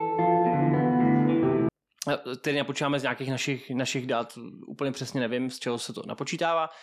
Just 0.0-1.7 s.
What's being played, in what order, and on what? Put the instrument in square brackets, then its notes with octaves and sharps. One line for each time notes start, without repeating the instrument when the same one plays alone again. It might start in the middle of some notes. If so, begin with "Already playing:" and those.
Already playing: [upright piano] E3 [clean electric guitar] A4
[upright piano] F3 [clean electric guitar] F4
[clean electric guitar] B2
[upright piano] D3
E3
[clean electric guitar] B3
[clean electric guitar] A2 [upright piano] D3
[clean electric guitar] E3
[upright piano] C3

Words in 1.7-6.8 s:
eh, který napočítáme z nějakých našich, našich dat, úplně přesně nevím, z čeho se to napočítává.